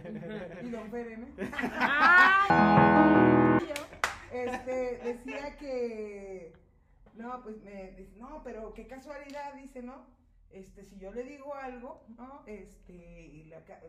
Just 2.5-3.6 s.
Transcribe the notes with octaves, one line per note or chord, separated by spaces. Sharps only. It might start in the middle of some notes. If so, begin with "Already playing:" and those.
Already playing: E2 G#5
G#3
E2
D#4
B2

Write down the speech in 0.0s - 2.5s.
y Don Fer N. ¡Ah!